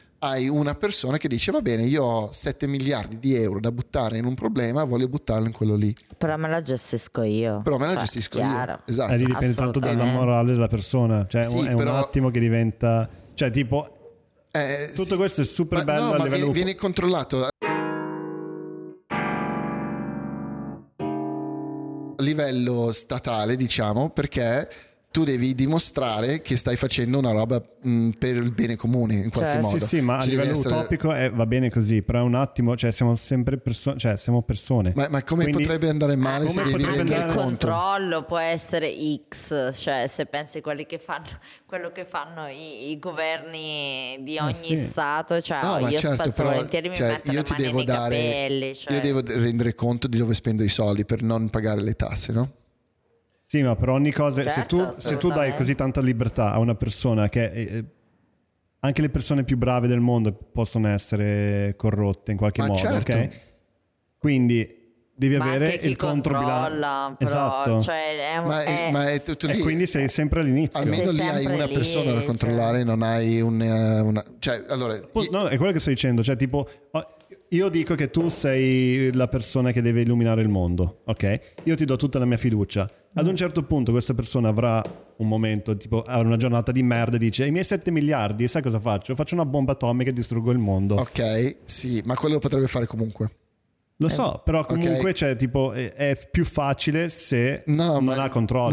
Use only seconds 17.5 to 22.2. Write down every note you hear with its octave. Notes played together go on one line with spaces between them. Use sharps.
D#3 F#3 G#3 G#4 A#4 B4
C#2 A2 E3 F#3 G3 A#3
A2 C#3 D#4 G4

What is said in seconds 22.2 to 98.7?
livello statale, diciamo, perché tu devi dimostrare che stai facendo una roba mh, per il bene comune in qualche Certo. modo. sì, sì, ma a Ci livello essere- utopico è- va bene così. Però è un attimo, cioè, siamo sempre perso- cioè, siamo persone. Ma, ma come Quindi- potrebbe andare male come se devi rendere Anche il andare- conto? controllo può essere X, cioè se pensi a quelli che fanno, quello che fanno i, i governi di ogni sì. stato, cioè No, io certo, spesso però, volentieri mi cioè, metto io le ti mani devo nei dare, capelli. Cioè. io devo rendere conto di dove spendo i soldi per non pagare le tasse, no? Sì, ma per ogni cosa, se, Certo, tu, se tu dai così tanta libertà a una persona che eh, anche le persone più brave del mondo possono essere corrotte in qualche Ma modo, certo. ok? Quindi devi Ma avere anche chi il controbilancio. Esatto. cioè, è un- Ma, è, è- ma è tutto e lì. quindi sei sempre all'inizio. Almeno Sei lì hai una lì, persona da cioè. controllare, non hai un, eh, una... Cioè, allora... Po- No, è quello che sto dicendo, cioè tipo oh, io dico che tu sei la persona che deve illuminare il mondo, ok? Io ti do tutta la mia fiducia. Ad un certo punto questa persona avrà un momento, tipo avrà una giornata di merda e dice i miei 7 miliardi, sai cosa faccio? Faccio una bomba atomica e distruggo il mondo. Ok, sì, ma quello lo potrebbe fare comunque. Lo so, però comunque ok. cioè, tipo, è, è più facile se No, non ma- ha controlli.